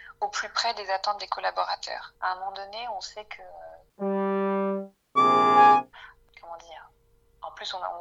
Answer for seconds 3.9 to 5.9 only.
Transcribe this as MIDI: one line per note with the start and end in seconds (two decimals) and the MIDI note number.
4.01 4.81 55
5.17 5.75 34
5.17 5.75 48
5.17 5.75 68
5.17 5.73 86
5.56 5.78 80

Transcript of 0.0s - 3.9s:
au plus près des attentes des collaborateurs. À un moment donné, on sait que,